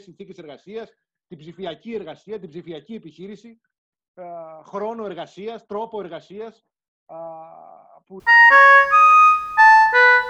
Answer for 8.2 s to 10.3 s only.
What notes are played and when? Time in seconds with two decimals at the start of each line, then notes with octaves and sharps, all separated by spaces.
8.27 A#5
8.51 C#5
8.92 D#6
9.58 A5
9.94 B4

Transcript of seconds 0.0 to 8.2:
συνθήκες εργασίας, την ψηφιακή εργασία, την ψηφιακή επιχείρηση, ε, χρόνο εργασίας, τρόπο εργασίας που